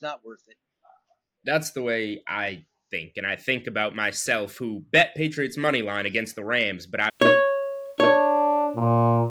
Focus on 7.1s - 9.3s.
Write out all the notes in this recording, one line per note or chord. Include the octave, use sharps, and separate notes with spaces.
C#5
D4 C#5
A#2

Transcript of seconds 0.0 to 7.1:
Not worth it. That's the way I think. And I think about myself who bet Patriots money line against the Rams, but I